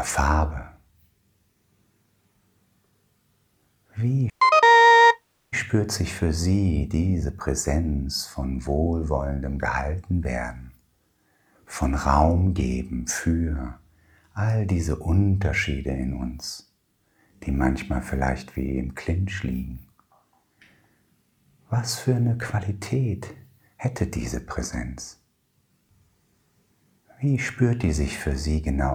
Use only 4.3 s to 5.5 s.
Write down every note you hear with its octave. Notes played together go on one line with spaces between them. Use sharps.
C6
D#5
A#4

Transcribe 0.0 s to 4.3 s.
Farbe. Wie